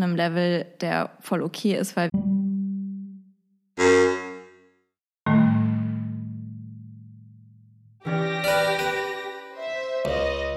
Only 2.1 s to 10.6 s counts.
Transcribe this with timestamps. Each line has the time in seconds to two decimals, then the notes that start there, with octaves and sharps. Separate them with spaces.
2.14 G3
3.78 F#2
5.26 A2 D#3 G3 A3
8.05 E3 C#4 G4 D5 A#6
8.44 B4 D5 F6
8.79 B4
9.52 C5 E5
10.05 C#2 D#5